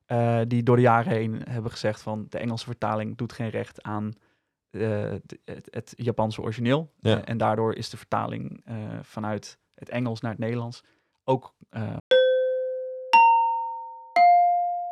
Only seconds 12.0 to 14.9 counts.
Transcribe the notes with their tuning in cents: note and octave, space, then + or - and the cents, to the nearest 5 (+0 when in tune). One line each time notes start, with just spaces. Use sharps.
C5 -25
A#5 -25
F5 +10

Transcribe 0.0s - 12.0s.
die door de jaren heen hebben gezegd van de Engelse vertaling doet geen recht aan het, het Japanse origineel. Ja. En daardoor is de vertaling vanuit het Engels naar het Nederlands ook